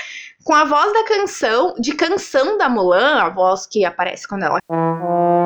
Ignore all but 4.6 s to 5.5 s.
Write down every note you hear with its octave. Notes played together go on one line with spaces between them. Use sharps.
E3
F3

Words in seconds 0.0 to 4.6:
Com a voz da canção, de canção da Mulan, a voz que aparece quando ela